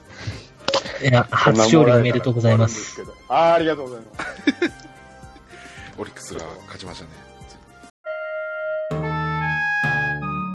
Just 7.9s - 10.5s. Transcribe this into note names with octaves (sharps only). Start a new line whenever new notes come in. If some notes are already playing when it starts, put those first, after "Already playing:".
D#5 F5
D#2 A4
A4 A5
G#5
D2 B2
F#3 D#6